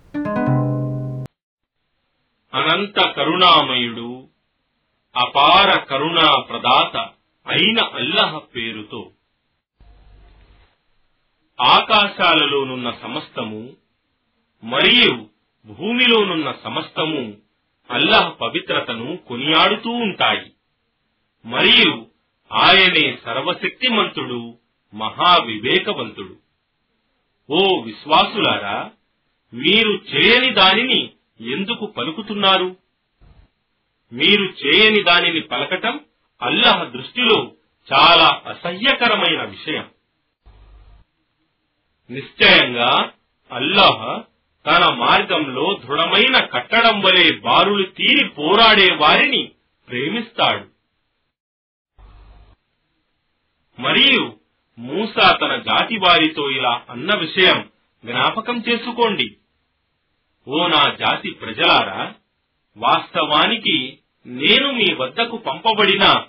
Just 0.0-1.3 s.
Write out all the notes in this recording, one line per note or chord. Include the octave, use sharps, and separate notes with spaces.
D4
G#3
B3
C3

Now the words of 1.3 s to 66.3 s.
అనంత కరుణామయుడు అపార కరుణా ప్రదాత అయిన అల్లహ పేరుతో. ఆకాశాలలోనున్న సమస్తము మరియు భూమిలోనున్న సమస్తము అల్లహ పవిత్రతను కొనియాడుతూ ఉంటాయి. మరియు ఆయనే సర్వశక్తిమంతుడు మహావివేకవంతుడు. ఓ విశ్వాసులారా మీరు చేయని దానిని ఎందుకు పలుకుతున్నారు? మీరు చేయని దానిని పలకటం అల్లహ దృష్టిలో చాలా అసహ్యకరమైన విషయం. నిశ్చయంగా అల్లాహ్ తన మార్గంలో దృఢమైన కట్టడం వలె బారులు తీరి పోరాడే వారిని ప్రేమిస్తాడు. మరియు మూసా తన జాతి వారితో ఇలా అన్న విషయం జ్ఞాపకం చేసుకోండి. ఓ నా జాతి ప్రజలారా వాస్తవానికి నేను మీ వద్దకు పంపబడిన